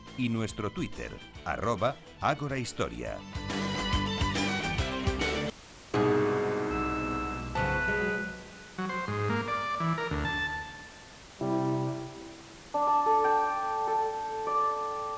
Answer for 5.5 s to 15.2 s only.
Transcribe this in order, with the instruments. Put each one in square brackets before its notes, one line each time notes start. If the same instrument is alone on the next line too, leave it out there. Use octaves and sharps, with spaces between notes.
[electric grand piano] C2 G#2 [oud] B2 G#4
[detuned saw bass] B1 [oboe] E6
[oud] F#2 C#3 F3 [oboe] B4 [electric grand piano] A5
[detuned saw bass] F#3 [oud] G#3
[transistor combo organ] F#3
C5
G#2
A#3
D5
E3
A#4
D2
A5
[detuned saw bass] C3 [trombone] G3 [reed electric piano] E4
[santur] D4
A5
A4
G5
A4
D5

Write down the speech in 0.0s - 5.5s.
y nuestro Twitter, arroba Ágora Historia.